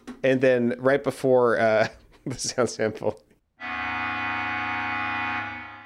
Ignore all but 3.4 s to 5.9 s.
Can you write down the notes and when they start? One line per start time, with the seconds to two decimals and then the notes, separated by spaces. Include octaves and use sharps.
3.59 D#2 G#2 B3 C#4 E5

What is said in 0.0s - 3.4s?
And then right before uh, the sound sample,